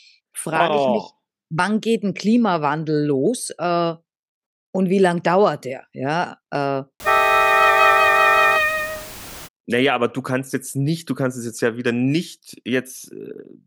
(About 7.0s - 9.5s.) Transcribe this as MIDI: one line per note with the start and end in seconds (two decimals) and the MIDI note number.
7.06 8.56 67
7.06 8.56 69
7.06 9.11 75
7.06 8.56 76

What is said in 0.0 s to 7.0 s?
frage ich mich, oh. wann geht ein Klimawandel los äh, und wie lang dauert der? Ja, äh,